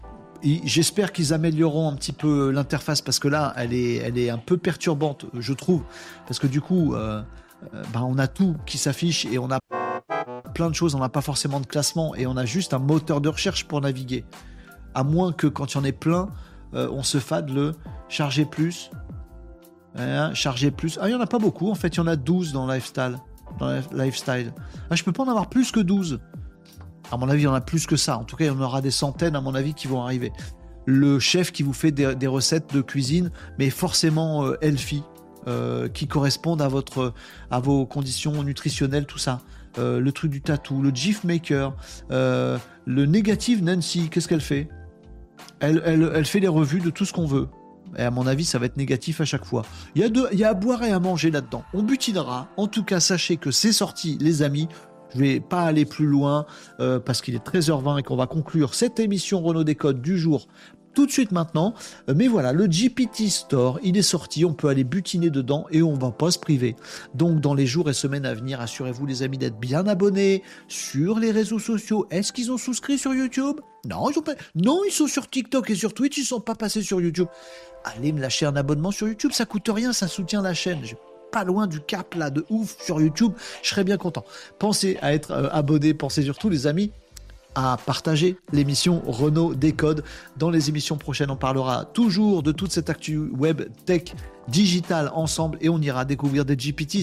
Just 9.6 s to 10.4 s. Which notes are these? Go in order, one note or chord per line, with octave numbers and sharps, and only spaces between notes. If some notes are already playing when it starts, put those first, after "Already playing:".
G#2 B2 A#3 F#4 C5
D3 E3 E4 G#4 E5 G5
B2